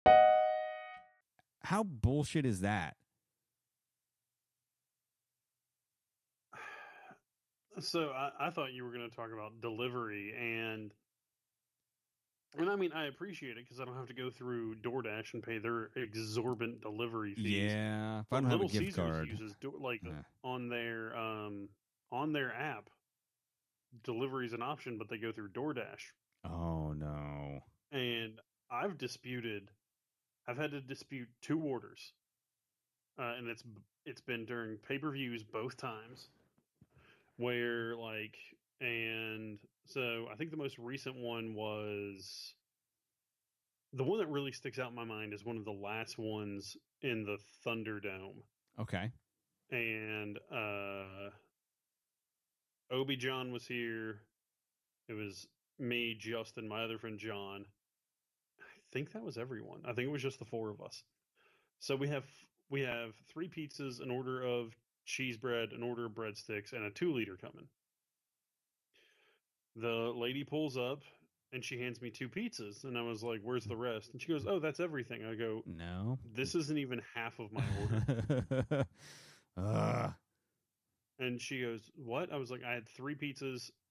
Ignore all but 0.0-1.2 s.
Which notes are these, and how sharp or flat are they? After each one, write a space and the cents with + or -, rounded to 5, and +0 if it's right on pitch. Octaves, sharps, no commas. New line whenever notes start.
D#5 +0 F#5 -5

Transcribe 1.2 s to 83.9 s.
How bullshit is that? So I, I thought you were going to talk about delivery and and I mean I appreciate it because I don't have to go through DoorDash and pay their exorbitant delivery fees. Yeah, if I But don't have a Little gift Caesars card. uses like Yeah. on their um on their app delivery is an option, but they go through DoorDash. Oh no. and I've disputed. I've had to dispute two orders, uh, and it's it's been during pay per views both times, where like, and so I think the most recent one was the one that really sticks out in my mind is one of the last ones in the Thunderdome, Okay. and uh, Obi John was here. It was me, Justin, my other friend John. I think that was everyone. I think it was just the four of us. So we have we have three pizzas, an order of cheese bread, an order of breadsticks, and a two liter coming. The lady pulls up and she hands me two pizzas, and I was like, "Where's the rest?" And she goes, "Oh, that's everything." I go, No. "This isn't even half of my order." Ugh. And she goes, "What?" I was like, "I had three pizzas,